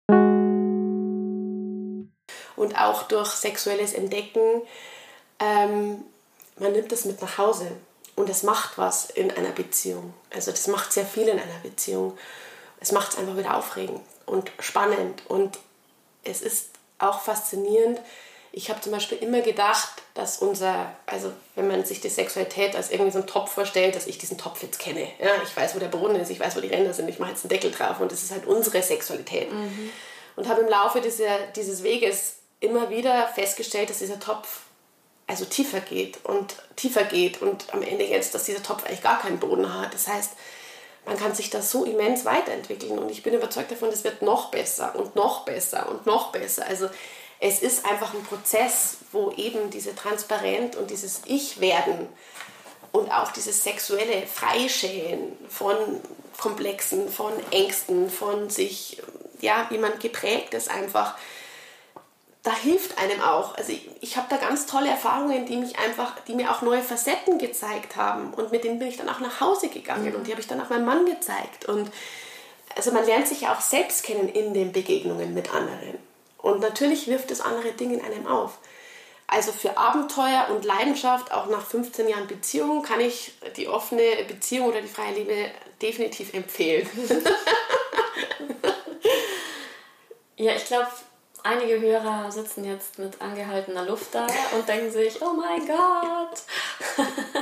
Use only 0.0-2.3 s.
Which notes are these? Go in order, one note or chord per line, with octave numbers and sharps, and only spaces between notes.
G#3 F#4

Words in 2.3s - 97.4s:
und auch durch sexuelles Entdecken, ähm, man nimmt das mit nach Hause und es macht was in einer Beziehung. Also das macht sehr viel in einer Beziehung. Es macht es einfach wieder aufregend und spannend und es ist auch faszinierend, ich habe zum Beispiel immer gedacht, dass unser, also wenn man sich die Sexualität als irgendwie so einen Topf vorstellt, dass ich diesen Topf jetzt kenne. Ja, ich weiß, wo der Brunnen ist, ich weiß, wo die Ränder sind, ich mache jetzt einen Deckel drauf und das ist halt unsere Sexualität. Mhm. Und habe im Laufe dieser, dieses Weges immer wieder festgestellt, dass dieser Topf also tiefer geht und tiefer geht und am Ende jetzt, dass dieser Topf eigentlich gar keinen Boden hat. Das heißt, man kann sich da so immens weiterentwickeln und ich bin überzeugt davon, das wird noch besser und noch besser und noch besser. Also es ist einfach ein Prozess, wo eben diese Transparenz und dieses Ich-Werden und auch dieses sexuelle Freischälen von Komplexen, von Ängsten, von sich, ja, wie man geprägt ist einfach, da hilft einem auch. Also ich, ich habe da ganz tolle Erfahrungen, die mich einfach, die mir auch neue Facetten gezeigt haben und mit denen bin ich dann auch nach Hause gegangen mhm. und die habe ich dann auch meinem Mann gezeigt und also man lernt sich ja auch selbst kennen in den Begegnungen mit anderen. Und natürlich wirft es andere Dinge in einem auf. Also für Abenteuer und Leidenschaft, auch nach 15 Jahren Beziehung, kann ich die offene Beziehung oder die freie Liebe definitiv empfehlen. ja, ich glaube, einige Hörer sitzen jetzt mit angehaltener Luft da und denken sich, oh mein Gott.